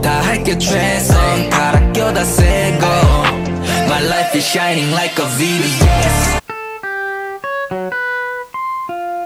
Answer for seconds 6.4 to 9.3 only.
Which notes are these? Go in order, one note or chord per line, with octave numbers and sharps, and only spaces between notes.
A4
G4
C#5
F#3
B4
C6
F4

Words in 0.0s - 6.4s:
다 할게 최선. 갈아 껴다 새고 My life is shining like a VVS